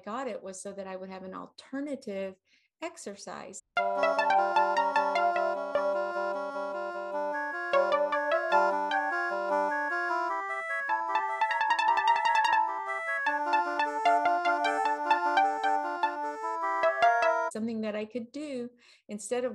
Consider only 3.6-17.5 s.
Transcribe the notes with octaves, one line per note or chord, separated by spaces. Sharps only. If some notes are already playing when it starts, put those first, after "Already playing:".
G3 F5
C#4
E5
G3 A5
G5
F4
G3 A5
C#4 A#5
G3 A5
F4 F5
G3 E5
C#4
G3 D5
F4
G3
C#4
G3
F4
G3
D4
C#5
F4
G3 C#5
D4 D5
C#5 D5
F4 E5
G3 A5
D4
C#5 G5
F4
G3
D4
C#5
F4
E4
G4
E5
C#5
E4 A5
G4
A5
E5
A5
C#5 A#5
A5
E4 A#5
A5
G4 A#5
A5
E5 A#5
A5
C#5 A#5
A5
E4 A#5
A5
G4
E5
C#5
D4 A5
F4
A5
D4
A5
A4
D4 F5
F4 F5
D4 F5
A4 G5
D4 A5
F4
A5
D4
G5
A4
D4 G5
F4
D4 A5
A4
E4
G4
C#5 E5
A#4 F5
E4 E5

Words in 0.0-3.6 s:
got it was so that I would have an alternative exercise,